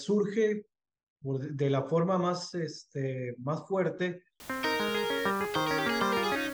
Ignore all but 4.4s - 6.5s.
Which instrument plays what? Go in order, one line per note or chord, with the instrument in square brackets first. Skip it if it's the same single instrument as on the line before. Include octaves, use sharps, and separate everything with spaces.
[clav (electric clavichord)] C4
[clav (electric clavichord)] D#4 [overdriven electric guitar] A#4
[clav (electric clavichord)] G#3
G#4
C#4
G3
G#4
[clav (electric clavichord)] D#3 [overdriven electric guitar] C5
[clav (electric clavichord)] C#4 [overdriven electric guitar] A#4
[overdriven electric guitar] G4
[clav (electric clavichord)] A#3 [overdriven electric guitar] G#4
[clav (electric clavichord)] G3 [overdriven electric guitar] C5
[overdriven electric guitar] A#4
[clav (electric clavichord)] F4
[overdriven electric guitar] G#4
[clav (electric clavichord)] C#4 [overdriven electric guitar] D#4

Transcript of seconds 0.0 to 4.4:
surge de la forma más, este, más fuerte